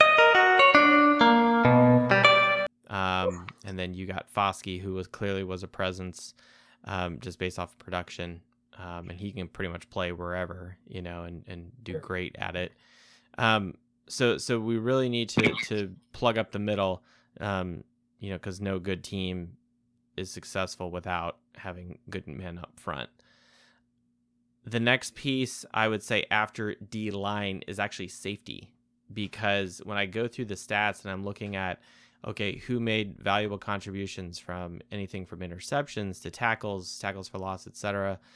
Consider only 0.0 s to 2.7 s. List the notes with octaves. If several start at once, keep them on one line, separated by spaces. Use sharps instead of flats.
D#5
A#4
F#4
C#5
D4
A#3
B2
G3
D5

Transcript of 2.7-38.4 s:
um, and then you got Foskey, who was clearly was a presence, um, just based off of production um, and he can pretty much play wherever, you know, and, and do great at it. Um, so so we really need to to plug up the middle, um, you know, because no good team is successful without having good men up front. The next piece I would say after D line is actually safety because when I go through the stats and I'm looking at okay, who made valuable contributions from anything from interceptions to tackles, tackles for loss, etc.,